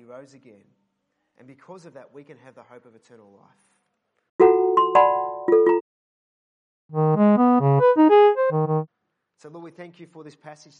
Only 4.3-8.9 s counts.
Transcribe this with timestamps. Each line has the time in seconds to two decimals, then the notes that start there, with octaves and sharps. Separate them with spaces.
4.40 F4 F#4 A4 F#5 A#5
4.77 C6
4.95 D5 F#5 A5 B5 C6
5.48 F4 A4
5.66 F4 A#5
6.91 D#3
7.17 G#3
7.38 B3
7.61 C#3
7.80 B4
7.98 D#4
8.11 G#4
8.38 C5
8.52 D#3
8.67 D#3